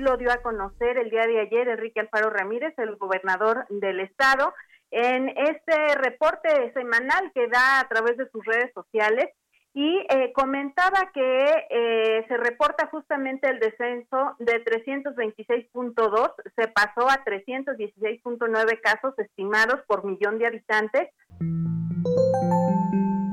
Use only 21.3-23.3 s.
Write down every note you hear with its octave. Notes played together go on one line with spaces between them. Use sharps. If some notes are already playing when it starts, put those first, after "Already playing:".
Already playing: F2
E3
A2
F3
B4
A2 C5
G5
F3
A5
G3
G3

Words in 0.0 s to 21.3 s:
lo dio a conocer el día de ayer Enrique Alfaro Ramírez, el gobernador del estado, en este reporte semanal que da a través de sus redes sociales y eh, comentaba que eh, se reporta justamente el descenso de 326.2, se pasó a 316.9 casos estimados por millón de habitantes